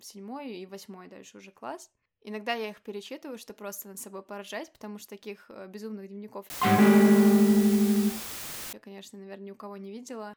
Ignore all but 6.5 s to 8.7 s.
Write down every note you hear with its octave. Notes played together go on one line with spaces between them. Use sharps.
G#2 G3 F#5 C6
G#3 A3 G4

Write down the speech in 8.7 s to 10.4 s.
я, конечно, наверное, ни у кого не видела.